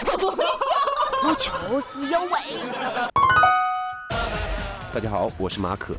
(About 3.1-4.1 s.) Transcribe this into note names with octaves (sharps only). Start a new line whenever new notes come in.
C#6
C6
F#6
D#6
F#5